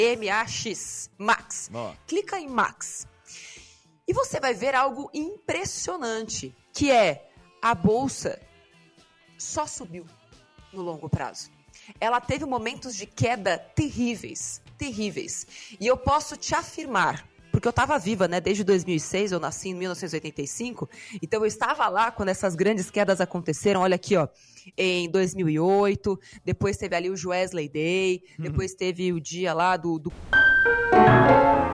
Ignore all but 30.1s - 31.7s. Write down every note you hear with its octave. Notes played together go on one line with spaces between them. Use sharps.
G6
A#4
G#2 A3 F#4 C6
C2 B2 F#4 G#6
C#4 A4 C5 F5
E2